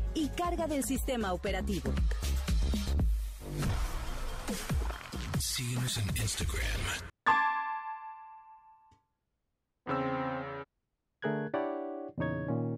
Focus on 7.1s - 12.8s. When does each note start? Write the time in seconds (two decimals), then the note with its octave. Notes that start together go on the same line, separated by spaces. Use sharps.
7.26 A5 C6 D6 G#6 A6
9.87 E2 C#3 C4 E6
11.22 D3 A3 G#4 A#4 F#6 G#6
11.54 D4 E4 G4 C#5 D5 F#5
12.18 E2 A#2 C#3 D#4 C#5 G#6
12.48 A#2 D#3 C#4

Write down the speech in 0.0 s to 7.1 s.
y carga del sistema operativo. Síguenos en Instagram,